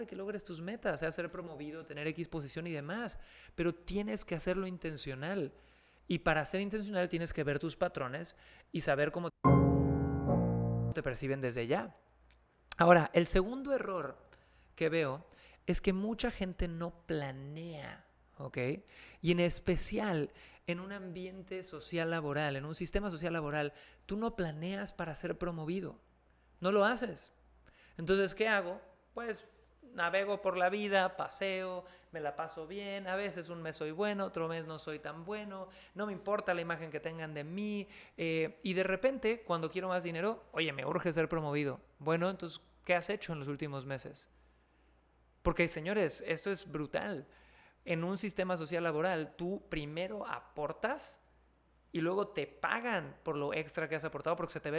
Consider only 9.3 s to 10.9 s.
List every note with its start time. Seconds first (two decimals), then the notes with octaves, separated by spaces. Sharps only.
9.44 F1 D#2 C#3 F3 C6
10.26 A#1 A#2 F3